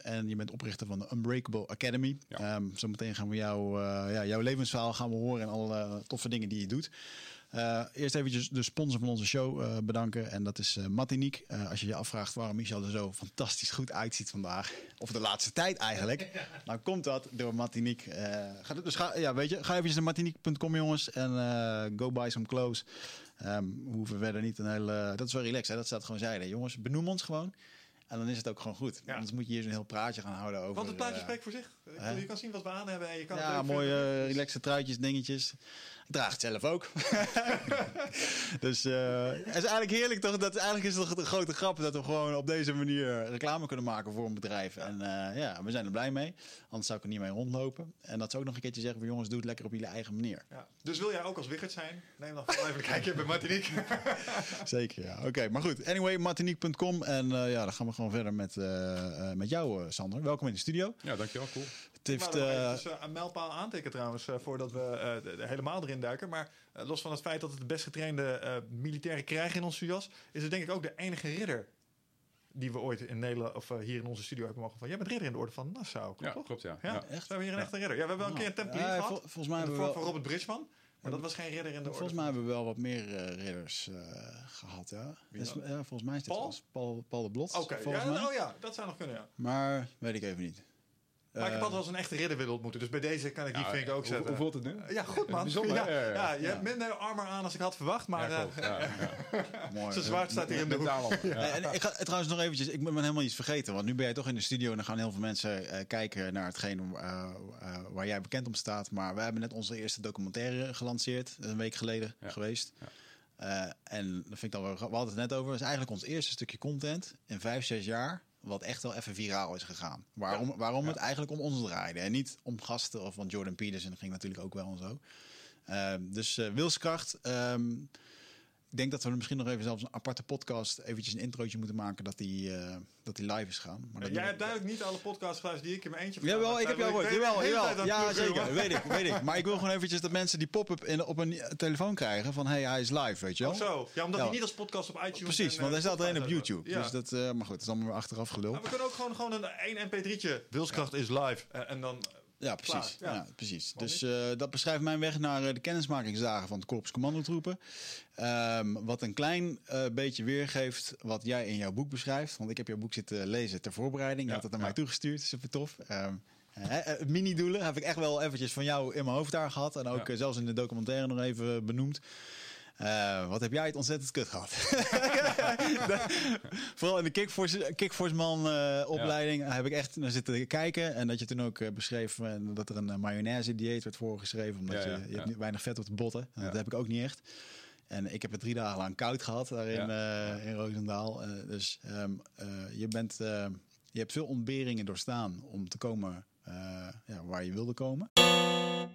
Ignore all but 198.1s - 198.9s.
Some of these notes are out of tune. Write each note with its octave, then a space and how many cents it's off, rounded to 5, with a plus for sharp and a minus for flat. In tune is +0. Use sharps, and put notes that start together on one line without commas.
F3 +0 B3 +0 C#5 +0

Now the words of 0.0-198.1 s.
En je bent oprichter van de Unbreakable Academy. Ja. Um, zometeen gaan we jou, ja, jouw levensverhaal gaan we horen en alle toffe dingen die je doet. Uh, eerst eventjes de sponsor van onze show uh, bedanken. En dat is uh, Martinique. als je je afvraagt waarom Michel er zo fantastisch goed uitziet vandaag. Of de laatste tijd eigenlijk. dan komt dat door Martinique. ga, dus ga, ja, weet je, ga eventjes naar martinique.com jongens. En go buy some clothes. Um, we hoeven verder niet een hele... Dat is wel relaxed. Hè? Dat staat gewoon zijde. Jongens, benoem ons gewoon. En dan is het ook gewoon goed. Ja. Anders moet je hier zo'n heel praatje gaan houden over... Want het plaatje uh, spreekt voor zich. hè? Je kan zien wat we aan hebben en je kan ja, mooie uh, relaxe truitjes, dingetjes. Ik draag het zelf ook. dus uh, het is eigenlijk heerlijk toch? Dat, eigenlijk is het toch een grote grap dat we gewoon op deze manier reclame kunnen maken voor een bedrijf. En ja, we zijn er blij mee. Anders zou ik er niet mee rondlopen. En dat ze ook nog een keertje zeggen van jongens, doe het lekker op jullie eigen manier. Ja. Dus wil jij ook als Wichert zijn? Neem dan even een kijkje bij Martinique. Zeker, ja. Oké, okay, maar goed. Anyway, martinique.com. En ja, dan gaan we gewoon verder met, uh, met jou, Sander. Welkom in de studio. Ja, dankjewel. Cool. Het heeft, uh, even een mijlpaal aantikken trouwens, uh, voordat we uh, de, de helemaal erin duiken. Maar los van het feit dat het de best getrainde militairen krijgen in onze jas, is het denk ik ook de enige ridder die we ooit in Nederland of hier in onze studio hebben mogen van. Jij bent ridder in de orde van Nassau, klopt ja, toch? Klopt, ja. ja. ja. Echt? We hebben hier een echte ridder. Ja, we hebben wel een keer een tempelier ja, gehad. Vol, volgens mij hebben de we wel, van Robert Bridgman. Maar dat was geen ridder in de orde. Volgens mij hebben we wel wat meer uh, ridders uh, gehad, ja. Dus, uh, volgens mij is dit Paul? Paul, Paul de Blot. Oké, okay. ja, oh ja, dat zou nog kunnen, ja. Maar weet ik even niet. Maar ik heb altijd wel eens een echte ridder willen ontmoeten. Dus bij deze kan ik die ja, vink ook zetten. Hoe, hoe voelt het nu? Ja, goed man. Bijzonder, ja, ja, ja, ja, je hebt minder armor aan als ik had verwacht. Maar ja, klopt. Ja, Mooi. zijn zwaard staat hier in de hoek. En ik ga trouwens nog eventjes, ik ben helemaal iets vergeten. Want nu ben jij toch in de studio en dan gaan heel veel mensen uh, kijken naar hetgeen uh, uh, waar jij bekend om staat. Maar we hebben net onze eerste documentaire gelanceerd. Een week geleden geweest. Uh, en dat vind ik dan wel, we hadden het net over. Dat is eigenlijk ons eerste stukje content in vijf, zes jaar. Wat echt wel even viraal is gegaan. Waarom, ja. waarom ja. het eigenlijk om ons draaide. En niet om gasten of want Jordan Peterson ging natuurlijk ook wel en zo. Uh, dus uh, wilskracht. Um, ik denk dat we misschien nog even zelfs een aparte podcast eventjes een introotje moeten maken dat die, uh, dat die live is gaan. Maar ja, jij hebt duidelijk niet alle podcasts geluisterd die ik in mijn eentje Jawel, ik heb jou gehoord. Jawel, jawel. Ja, zeker. Weet ik, weet ik. Maar ik wil gewoon eventjes dat mensen die pop-up op een telefoon krijgen van hey, hij is live, weet je wel. Oh zo. Ja, omdat ja. hij niet als podcast op iTunes Precies, en, want hij staat alleen op YouTube. Ja. Dus dat, uh, maar goed, dat is allemaal weer achteraf gelul. Maar we kunnen ook gewoon, gewoon een één mp3'tje. Wilskracht is live. En dan ja, precies. Ja. ja. precies. Dus uh, dat beschrijft mijn weg naar uh, de kennismakingsdagen van het Korps Commandotroepen. Um, wat een klein uh, beetje weergeeft wat jij in jouw boek beschrijft. Want ik heb jouw boek zitten lezen ter voorbereiding. Je ja, had het naar ja. mij toegestuurd. Super tof. Um, mini-doelen heb ik echt wel eventjes van jou in mijn hoofd daar gehad. En ook zelfs in de documentaire nog even benoemd. Uh, wat heb jij het ontzettend kut gehad. Vooral in de Kickforce, Kickforceman uh, opleiding ja. heb ik echt naar zitten kijken. En dat je toen ook uh, beschreef dat er een mayonaise dieet werd voorgeschreven. Omdat ja, ja, je, je hebt weinig vet op de botten. En dat heb ik ook niet echt. En ik heb het drie dagen lang koud gehad daar in, in Roosendaal. dus um, je, bent, je hebt veel ontberingen doorstaan om te komen waar je wilde komen.